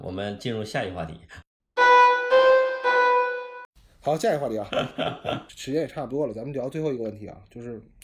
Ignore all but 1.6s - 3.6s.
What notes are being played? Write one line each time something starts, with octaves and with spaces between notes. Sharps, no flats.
B4
C5
B4